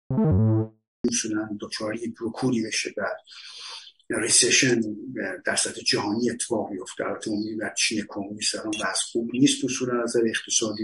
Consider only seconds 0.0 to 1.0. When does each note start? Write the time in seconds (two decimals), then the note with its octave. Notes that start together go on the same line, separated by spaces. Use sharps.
0.11 C3
0.17 A3
0.24 D#3
0.31 F#2
0.38 A2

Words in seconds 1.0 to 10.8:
اصولا دچار یک رکودی بشه و ریسیشن در سطح جهانی اتفاق بیفته. البته و چین کمونیست الان وضع خوب نیست اصولا نظر اقتصادی